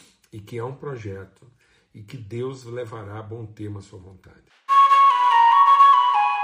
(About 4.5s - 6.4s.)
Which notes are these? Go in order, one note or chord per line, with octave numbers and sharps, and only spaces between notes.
C#6
C#6
B5
A#5
C#6
C#6
C#6
B5
G#5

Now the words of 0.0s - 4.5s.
e que é um projeto e que Deus levará a bom termo a sua vontade.